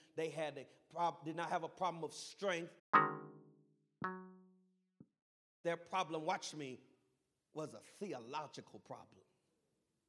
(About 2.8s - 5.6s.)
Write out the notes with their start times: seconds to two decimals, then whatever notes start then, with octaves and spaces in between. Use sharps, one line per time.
2.93 D3 D#3 G#3 C#4 F#4 A#4
4.04 F#3